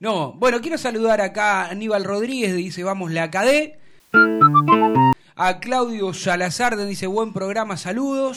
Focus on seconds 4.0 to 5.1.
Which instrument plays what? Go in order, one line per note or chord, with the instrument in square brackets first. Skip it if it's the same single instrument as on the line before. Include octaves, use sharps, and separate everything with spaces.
[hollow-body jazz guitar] A3 E4 [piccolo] F6
[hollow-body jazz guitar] D3 [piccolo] E6
[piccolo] D6
[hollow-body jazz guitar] E4 [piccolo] C6
[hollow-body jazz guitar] A3
[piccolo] A5
[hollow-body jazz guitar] C3 [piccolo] A#5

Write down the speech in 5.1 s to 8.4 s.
A Claudio Salazar, dice buen programa, saludos.